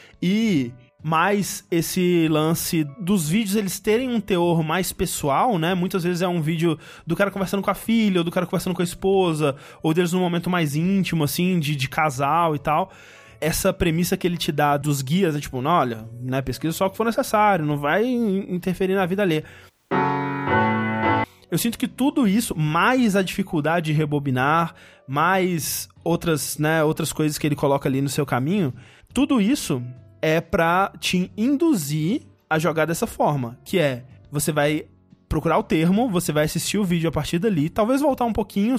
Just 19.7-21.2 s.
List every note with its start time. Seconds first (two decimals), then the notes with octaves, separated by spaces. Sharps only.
19.91 C#3 F#3 C#4 A4
20.47 A2 A3 F#4 B4
21.03 A2 A3 C#4 E4 B4